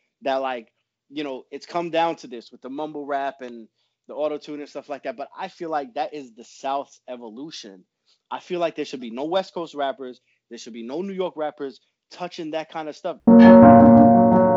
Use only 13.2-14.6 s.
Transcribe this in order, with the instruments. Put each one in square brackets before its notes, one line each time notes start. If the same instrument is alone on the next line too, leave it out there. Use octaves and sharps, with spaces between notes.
[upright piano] F#3 [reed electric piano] A#3
[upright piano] F#3
A#2
A#2
A#2
F#3
F#3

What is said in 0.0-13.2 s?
that like, you know, it's come down to this with the mumble rap and the auto tune and stuff like that. But I feel like that is the South's evolution. I feel like there should be no West Coast rappers. There should be no New York rappers touching that kind of stuff.